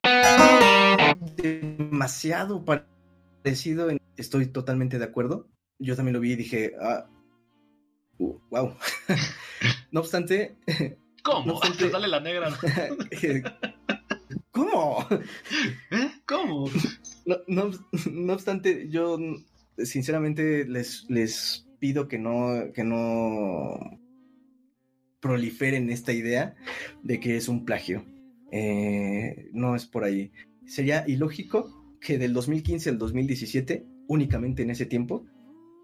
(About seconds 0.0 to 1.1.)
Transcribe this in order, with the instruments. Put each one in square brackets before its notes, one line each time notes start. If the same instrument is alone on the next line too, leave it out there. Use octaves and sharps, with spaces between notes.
[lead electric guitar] B3
[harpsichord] F5 G#5
C4 D#4
[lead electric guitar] G3 [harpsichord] A#4
[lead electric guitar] E2 D3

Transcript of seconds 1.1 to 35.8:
demasiado parecido. Estoy totalmente de acuerdo. Yo también lo vi y dije, ah, wow. Uh, no obstante. ¿Cómo? No Dale la negra. ¿Cómo? ¿Eh? ¿Cómo? no, obstante, yo sinceramente les, les pido que no, que no proliferen esta idea de que es un plagio. Eh, no es por ahí. Sería ilógico que del 2015 al 2017, únicamente en ese tiempo,